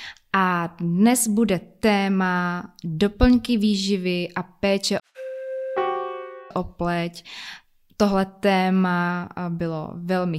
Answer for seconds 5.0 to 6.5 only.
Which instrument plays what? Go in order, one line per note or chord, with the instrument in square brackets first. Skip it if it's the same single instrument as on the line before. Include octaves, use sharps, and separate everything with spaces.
[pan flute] C5
[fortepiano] F#4 G4